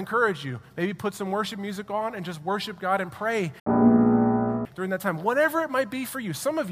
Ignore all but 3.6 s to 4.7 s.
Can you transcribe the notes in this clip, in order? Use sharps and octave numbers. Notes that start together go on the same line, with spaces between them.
A#1 A#2 G#3 B3